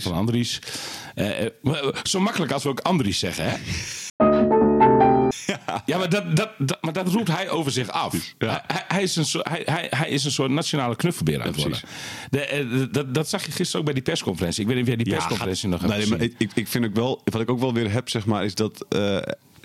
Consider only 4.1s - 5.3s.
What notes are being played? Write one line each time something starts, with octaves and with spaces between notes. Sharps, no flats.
D2 D#5 D#6
D2
A4 A5
D2
C3 A4 A5
C3 G4 G5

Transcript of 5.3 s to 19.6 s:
Ja, maar, dat, dat, dat, maar dat roept hij over zich af. Ja. Hij, is een soort, hij, hij, hij is een soort nationale knuffelbeer aan het worden. De, de- dat, dat zag je gisteren ook bij die persconferentie. Ik weet niet of jij die persconferentie nog hebt nee, gezien. maar ik, ik, vind ook wel, wat ik ook wel weer heb, zeg maar, is dat